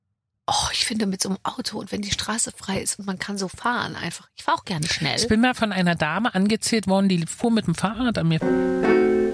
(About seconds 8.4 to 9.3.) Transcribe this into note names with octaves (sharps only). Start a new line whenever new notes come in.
F#3 C4
A3 D#4 F#4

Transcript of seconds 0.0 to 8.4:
Oh, ich finde mit so einem Auto und wenn die Straße frei ist und man kann so fahren einfach. Ich fahre auch gerne schnell. Ich bin mal von einer Dame angezählt worden, die fuhr mit dem Fahrrad an mir